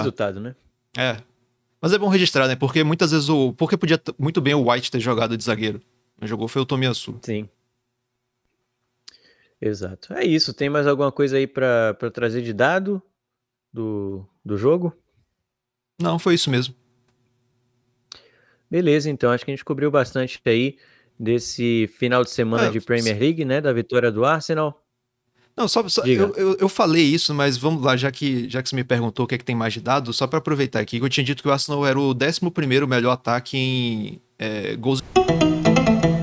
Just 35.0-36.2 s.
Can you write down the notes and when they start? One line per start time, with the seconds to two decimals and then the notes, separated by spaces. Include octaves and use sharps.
35.16 F#4
35.29 E3
35.41 D#4
35.65 E3 A3
35.76 C4
35.87 A3
36.03 E3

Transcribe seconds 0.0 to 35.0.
resultado, né? é. Mas é bom registrar, né? Porque muitas vezes o. Porque podia muito bem o White ter jogado de zagueiro. Quem jogou foi o Tomiyasu. Sim. Exato. É isso. Tem mais alguma coisa aí pra trazer de dado do, do jogo? Não, foi isso mesmo. Beleza, então acho que a gente cobriu bastante aí desse final de semana É, de Premier League, né? Da vitória do Arsenal. Não, só, só- eu, eu, eu falei isso, mas vamos lá, já que, já que você me perguntou o que é que tem mais de dado, só pra aproveitar aqui, que eu tinha dito que o Arsenal era o 11 melhor ataque em é, gols